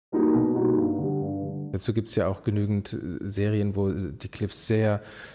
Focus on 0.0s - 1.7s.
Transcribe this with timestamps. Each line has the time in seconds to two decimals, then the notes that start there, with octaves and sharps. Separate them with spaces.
0.12 G3 A#3 D#4 F#4
0.34 B2
0.55 G3 A#3 D#4 F#4
0.77 G2
0.98 D3 G3
1.21 G2
1.42 D3 G3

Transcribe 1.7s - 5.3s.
Dazu gibt es ja auch genügend äh, Serien, wo die Cliffs sehr